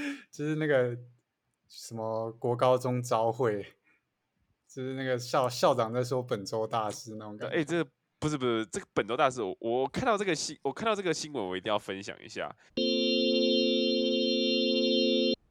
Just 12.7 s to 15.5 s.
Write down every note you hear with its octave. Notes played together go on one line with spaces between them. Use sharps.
A#3 C4 F4 A4 C5